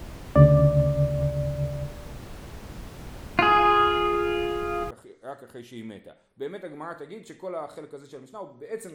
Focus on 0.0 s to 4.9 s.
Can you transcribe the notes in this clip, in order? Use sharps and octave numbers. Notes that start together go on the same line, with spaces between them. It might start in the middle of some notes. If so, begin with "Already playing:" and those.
D2 C#3 D5
F4 G#4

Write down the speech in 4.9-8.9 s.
אחרי, רק אחרי שהיא מתה. באמת הגמרא תגיד שכל החלק הזה של המשנה הוא בעצם